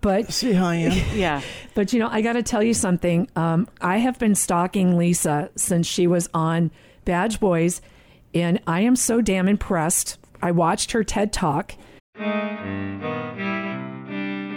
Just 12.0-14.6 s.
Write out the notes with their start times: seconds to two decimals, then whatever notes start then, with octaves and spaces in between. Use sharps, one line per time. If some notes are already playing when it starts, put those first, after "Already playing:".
12.17 G#3 A3 D#4
12.62 G2
13.00 A#2 D#3 B3
13.36 G3 E4
13.71 C3
14.08 G3 D4